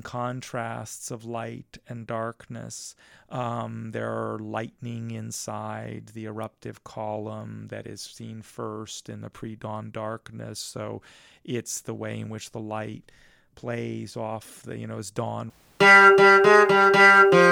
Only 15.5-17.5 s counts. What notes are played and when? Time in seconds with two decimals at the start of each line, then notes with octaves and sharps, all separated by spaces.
15.80 G3
16.18 G3
16.44 G#3
16.69 G3
16.94 G3
17.32 F3